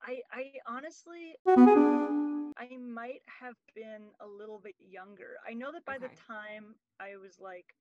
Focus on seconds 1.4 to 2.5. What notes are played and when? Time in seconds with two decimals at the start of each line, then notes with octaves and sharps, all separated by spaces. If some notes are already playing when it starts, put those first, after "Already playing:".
1.47 F#4
1.57 B3
1.66 G#4
1.76 D4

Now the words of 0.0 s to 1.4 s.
I I honestly